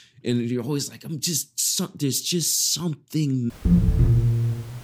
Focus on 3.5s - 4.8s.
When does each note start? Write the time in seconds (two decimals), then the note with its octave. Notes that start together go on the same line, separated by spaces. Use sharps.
3.65 F3
3.76 A2
3.88 D3
3.99 A#2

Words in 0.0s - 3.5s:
And you're always like, I'm just some, there's just something